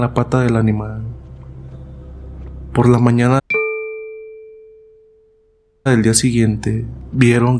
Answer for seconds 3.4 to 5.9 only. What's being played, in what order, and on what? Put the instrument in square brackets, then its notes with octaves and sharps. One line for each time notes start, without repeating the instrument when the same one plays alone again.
[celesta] A4 D7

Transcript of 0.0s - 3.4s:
la pata del animal. Por la mañana